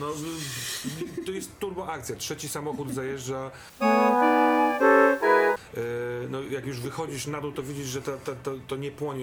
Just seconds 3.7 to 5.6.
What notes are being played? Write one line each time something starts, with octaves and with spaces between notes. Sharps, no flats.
A3 B3 C#5 G#5 D#6
D#4 D5
C#4 G4 A4 C5
G#3 E4 F#4 G#4 A#4 B4 G#5 A#5